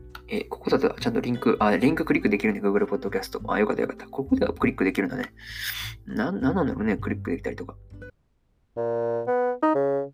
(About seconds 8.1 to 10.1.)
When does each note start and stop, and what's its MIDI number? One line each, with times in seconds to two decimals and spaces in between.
8.77 9.22 46
9.27 9.52 59
9.63 9.73 63
9.75 10.02 49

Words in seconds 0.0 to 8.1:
えここだとちゃんとリンク、あ、リンククリックできるね、Google Podcast。あ、よかったよかった。ここではクリックできるんだね。な、なんなんだろうね、クリックできたりとか。